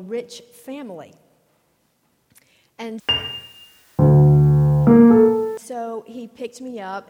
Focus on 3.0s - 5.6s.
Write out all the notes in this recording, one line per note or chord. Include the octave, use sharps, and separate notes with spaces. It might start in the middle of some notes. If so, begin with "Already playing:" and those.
F7
D2
A#3
A4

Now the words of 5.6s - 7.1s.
so he picked me up